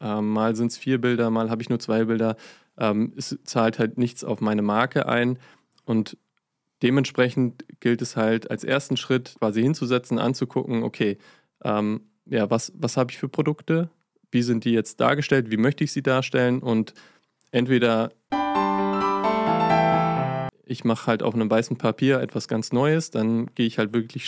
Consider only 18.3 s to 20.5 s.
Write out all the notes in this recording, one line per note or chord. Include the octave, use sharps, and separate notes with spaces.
D4 G5 B5
G3 A5 C6
G3
E6
G3 B5 D6
A3 A5 C6
E3 F5 A5
A5
E3 E5 G5
E3
C3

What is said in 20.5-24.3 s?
ich mache halt auf einem weißen Papier etwas ganz Neues, dann gehe ich halt wirklich